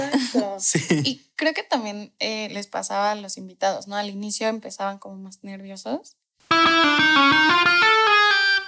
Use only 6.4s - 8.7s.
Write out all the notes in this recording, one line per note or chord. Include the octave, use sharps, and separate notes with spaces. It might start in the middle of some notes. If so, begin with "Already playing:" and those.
E4
E4
D4
D#4
C#4
D#4
F4
F4
A4
G#4
G4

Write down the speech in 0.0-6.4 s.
Exacto. Sí. Y creo que también eh, les pasaba a los invitados, ¿no? Al inicio empezaban como más nerviosos